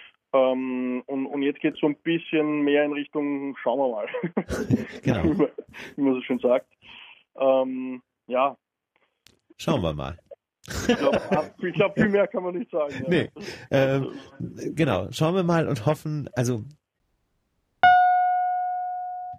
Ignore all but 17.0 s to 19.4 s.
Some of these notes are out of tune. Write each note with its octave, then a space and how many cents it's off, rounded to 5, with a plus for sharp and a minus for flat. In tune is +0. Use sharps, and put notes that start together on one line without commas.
F#5 -35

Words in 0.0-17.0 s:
Ähm, und, und jetzt geht es so ein bisschen mehr in Richtung, schauen wir mal, genau. wie man so schön sagt. Ähm, ja. Schauen wir mal. Ich glaube, glaub, viel mehr kann man nicht sagen. Ja. Nee, ähm, genau. Schauen wir mal und hoffen, also